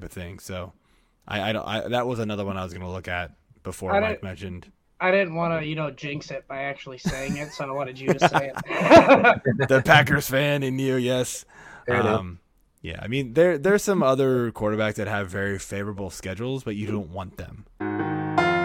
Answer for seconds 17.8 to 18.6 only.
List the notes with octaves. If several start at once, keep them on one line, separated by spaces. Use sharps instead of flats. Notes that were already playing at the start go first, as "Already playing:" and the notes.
Already playing: G#2 F#4
D#3
F2 F4